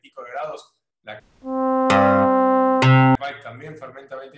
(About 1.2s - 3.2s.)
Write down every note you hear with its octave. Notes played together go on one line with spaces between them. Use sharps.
C4
G2
C3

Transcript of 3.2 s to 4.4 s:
Kvaik también fermenta a 20